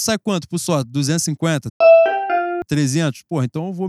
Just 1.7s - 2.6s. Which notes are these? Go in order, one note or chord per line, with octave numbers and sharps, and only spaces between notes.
E5
G4
F4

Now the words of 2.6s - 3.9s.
300? Porra, então eu vou